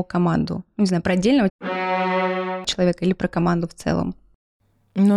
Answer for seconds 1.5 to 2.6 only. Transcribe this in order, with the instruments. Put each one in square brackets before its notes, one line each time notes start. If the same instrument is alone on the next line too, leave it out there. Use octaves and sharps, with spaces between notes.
[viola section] F#3